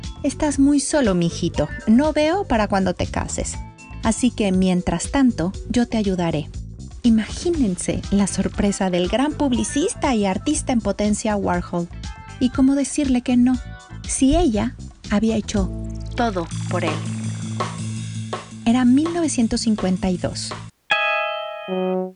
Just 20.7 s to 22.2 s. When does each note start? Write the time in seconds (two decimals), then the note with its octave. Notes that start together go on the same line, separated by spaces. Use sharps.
20.91 D#5 E5 G#5
21.69 F#3